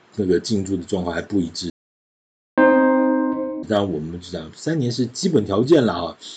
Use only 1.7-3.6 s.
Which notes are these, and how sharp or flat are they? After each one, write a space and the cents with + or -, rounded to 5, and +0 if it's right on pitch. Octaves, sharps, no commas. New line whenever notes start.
C4 +0 D#4 +0 C5 +5